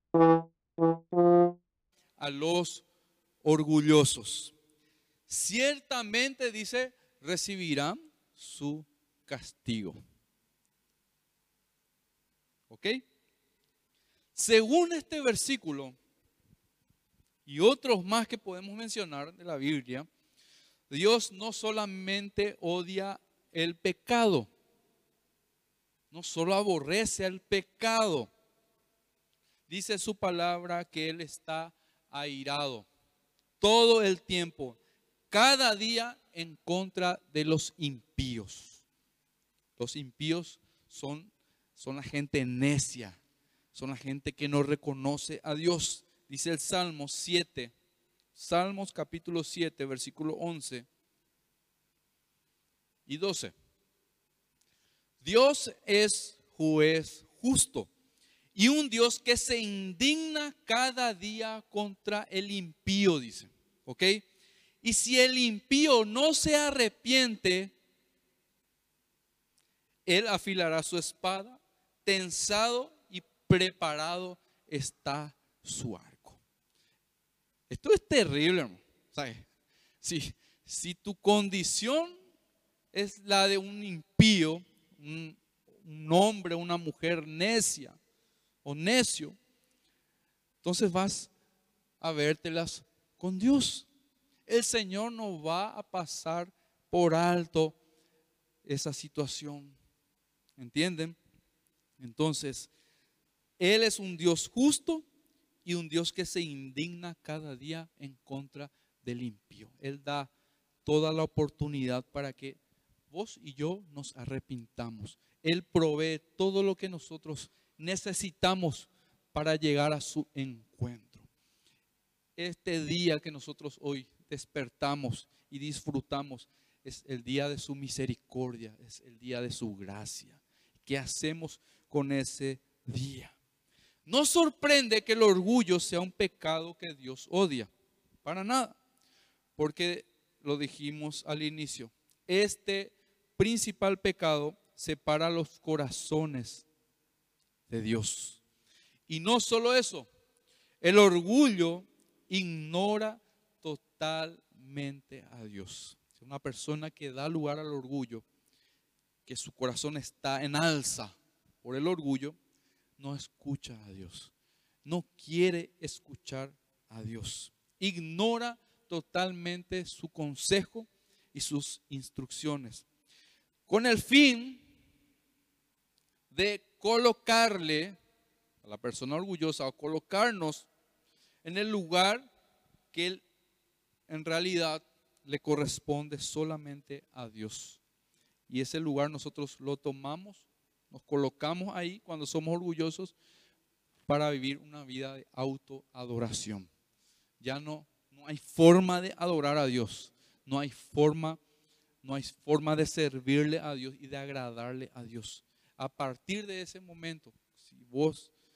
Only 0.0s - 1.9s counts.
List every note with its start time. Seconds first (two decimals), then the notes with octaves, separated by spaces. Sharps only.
0.14 E3
0.80 E3
1.14 F3